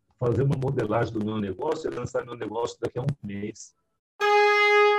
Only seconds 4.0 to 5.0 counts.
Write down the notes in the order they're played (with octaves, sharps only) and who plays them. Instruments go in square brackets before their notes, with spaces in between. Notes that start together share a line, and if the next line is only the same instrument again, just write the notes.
[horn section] G#4